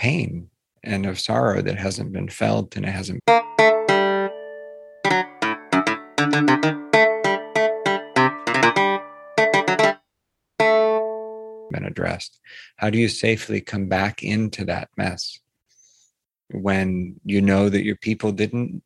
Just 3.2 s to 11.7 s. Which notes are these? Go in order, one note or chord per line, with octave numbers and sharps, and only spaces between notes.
A#3
A3
G3
G3
F#3
A2
F#2
A2
D3
D3
C3
D#3
A3
G3
A3
G3
C3
A#2
C3
A#2
G3
A3
G3
F#3
A3
G3
A3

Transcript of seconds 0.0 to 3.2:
pain and of sorrow that hasn't been felt and it hasn't